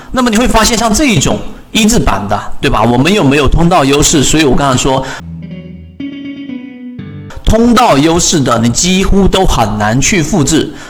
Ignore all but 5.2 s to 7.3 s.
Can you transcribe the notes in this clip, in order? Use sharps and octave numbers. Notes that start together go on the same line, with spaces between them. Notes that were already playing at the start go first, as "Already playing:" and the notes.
Already playing: E2 D3
G3
F#3
C#4
C#4
C#4
C#4
B3
G2 D3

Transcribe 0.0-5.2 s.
那么你会发现，像这一种。一字板的，对吧？我们又没有通道优势，所以我刚才说